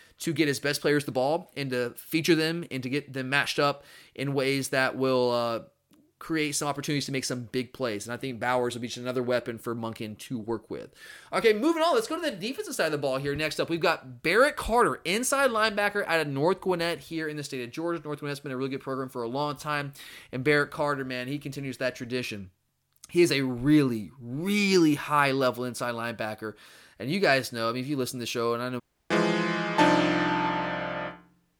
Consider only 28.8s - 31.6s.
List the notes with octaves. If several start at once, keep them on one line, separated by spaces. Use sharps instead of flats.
E3 F3 G#3
C2 F3 D4 D#4 A5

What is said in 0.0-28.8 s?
to get his best players the ball and to feature them and to get them matched up in ways that will uh, create some opportunities to make some big plays. And I think Bowers will be just another weapon for Monken to work with. Okay, moving on. Let's go to the defensive side of the ball here. Next up, we've got Barrett Carter, inside linebacker out of North Gwinnett here in the state of Georgia. North Gwinnett's been a really good program for a long time. And Barrett Carter, man, he continues that tradition. He is a really, really high level inside linebacker. And you guys know, I mean, if you listen to the show, and I know